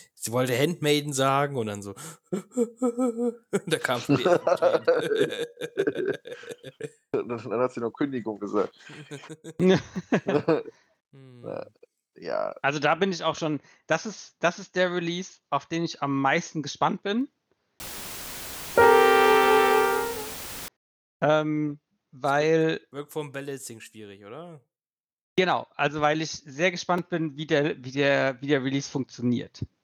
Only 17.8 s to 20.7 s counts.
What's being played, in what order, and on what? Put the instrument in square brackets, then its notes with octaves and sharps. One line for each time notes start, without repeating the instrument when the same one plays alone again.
[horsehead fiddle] C4 A4 [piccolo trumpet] G4 [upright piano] A#4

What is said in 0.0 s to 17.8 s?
sie wollte Handmaiden sagen und dann so, da kam die Dann hat sie noch Kündigung gesagt. hm. Ja. Also da bin ich auch schon, das ist, das ist der Release, auf den ich am meisten gespannt bin.